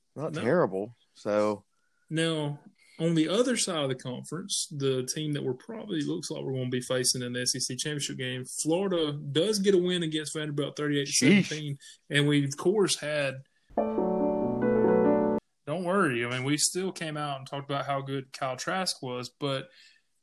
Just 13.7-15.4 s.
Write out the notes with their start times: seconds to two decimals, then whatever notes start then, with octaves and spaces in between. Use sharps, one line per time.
13.77 A3 D5
13.98 F#3
14.20 D4
14.42 B2
14.62 A3 B4
14.76 A4
14.84 F#3 B4
15.05 D4